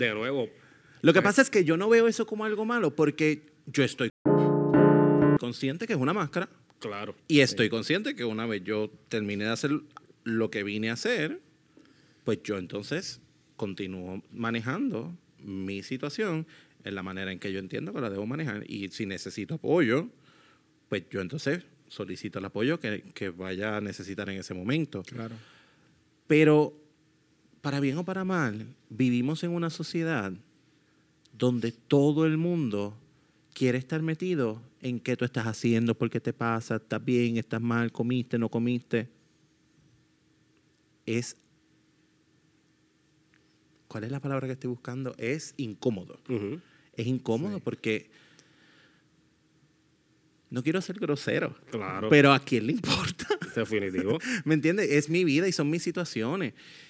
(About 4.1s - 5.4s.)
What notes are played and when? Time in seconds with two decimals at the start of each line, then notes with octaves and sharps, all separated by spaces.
4.25 D3 F3 G#3
4.74 D3 F3 G#3
5.22 D3